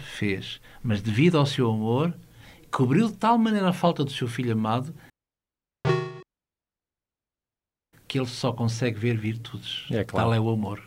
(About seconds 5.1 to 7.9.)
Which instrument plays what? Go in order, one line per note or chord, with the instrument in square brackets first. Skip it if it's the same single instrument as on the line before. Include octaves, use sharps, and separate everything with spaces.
[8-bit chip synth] C3 D#3 F#4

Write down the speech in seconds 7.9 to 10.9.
que ele só consegue ver virtudes. É claro. Tal é o amor.